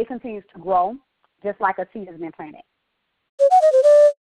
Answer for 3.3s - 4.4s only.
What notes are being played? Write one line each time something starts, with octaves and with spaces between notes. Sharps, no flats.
C#5
F#5
D#5
C5
D5